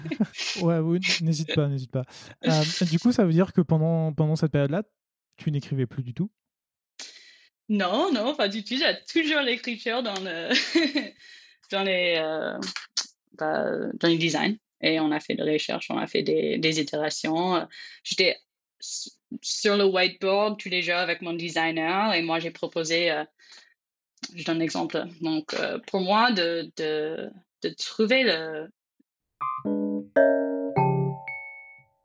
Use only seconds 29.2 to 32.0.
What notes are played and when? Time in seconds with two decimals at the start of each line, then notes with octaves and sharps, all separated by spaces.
29.41 C6 D6 D#6
29.65 G#3 D4 B4
30.16 C#4 A#4 C#5 D#5 E5
30.76 C#3 F3 G4 G5 A5
31.28 C#7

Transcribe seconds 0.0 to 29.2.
ouais, oui, n'hésite pas, n'hésite pas. Euh, du coup, ça veut dire que pendant, pendant cette période-là, tu n'écrivais plus du tout? Non, non, pas du tout. J'ai toujours l'écriture dans le dans les euh, bah, dans les designs et on a fait des recherches, on a fait des, des itérations. J'étais sur le whiteboard tous les jours avec mon designer et moi j'ai proposé, euh, je donne un exemple. Donc euh, pour moi de, de, de trouver le,